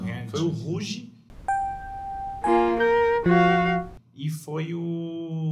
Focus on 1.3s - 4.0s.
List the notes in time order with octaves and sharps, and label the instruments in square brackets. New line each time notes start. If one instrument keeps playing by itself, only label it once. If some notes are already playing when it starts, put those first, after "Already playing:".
[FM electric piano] G5
[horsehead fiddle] A#3 F4 [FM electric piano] G#5
[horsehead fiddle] A#4 [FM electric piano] G6
[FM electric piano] F3 [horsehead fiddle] F#4 F5